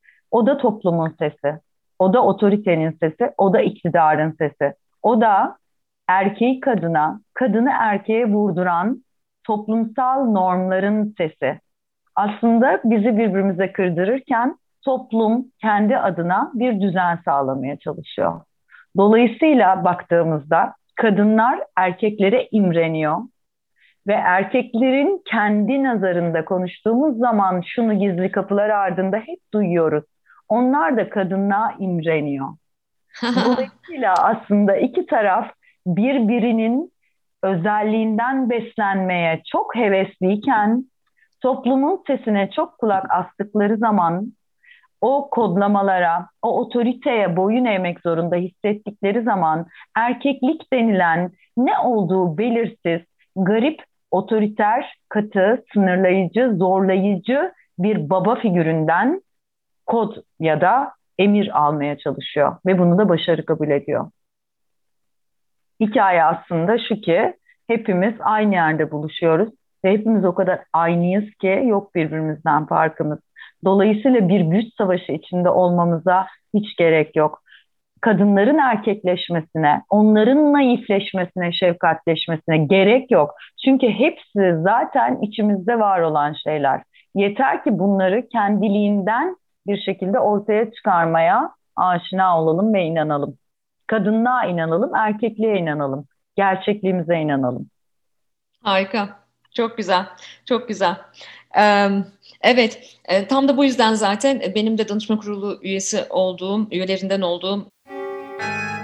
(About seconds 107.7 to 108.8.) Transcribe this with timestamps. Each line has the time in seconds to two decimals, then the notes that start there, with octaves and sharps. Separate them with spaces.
107.87 C#4 G4
108.39 G#2 D#3 A3 G#5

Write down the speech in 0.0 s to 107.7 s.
O da toplumun sesi, o da otoritenin sesi, o da iktidarın sesi. O da erkeği kadına, kadını erkeğe vurduran toplumsal normların sesi. Aslında bizi birbirimize kırdırırken toplum kendi adına bir düzen sağlamaya çalışıyor. Dolayısıyla baktığımızda kadınlar erkeklere imreniyor ve erkeklerin kendi nazarında konuştuğumuz zaman şunu gizli kapılar ardında hep duyuyoruz. Onlar da kadınlığa imreniyor. Dolayısıyla aslında iki taraf birbirinin özelliğinden beslenmeye çok hevesliyken toplumun sesine çok kulak astıkları zaman o kodlamalara, o otoriteye boyun eğmek zorunda hissettikleri zaman erkeklik denilen ne olduğu belirsiz, garip, otoriter, katı, sınırlayıcı, zorlayıcı bir baba figüründen kod ya da emir almaya çalışıyor ve bunu da başarı kabul ediyor. Hikaye aslında şu ki hepimiz aynı yerde buluşuyoruz ve hepimiz o kadar aynıyız ki yok birbirimizden farkımız. Dolayısıyla bir güç savaşı içinde olmamıza hiç gerek yok. Kadınların erkekleşmesine, onların naifleşmesine, şefkatleşmesine gerek yok. Çünkü hepsi zaten içimizde var olan şeyler. Yeter ki bunları kendiliğinden bir şekilde ortaya çıkarmaya aşina olalım ve inanalım. Kadınlığa inanalım, erkekliğe inanalım, gerçekliğimize inanalım. Harika. Çok güzel. Çok güzel. Evet, e, tam da bu yüzden zaten benim de danışma kurulu üyesi olduğum, üyelerinden olduğum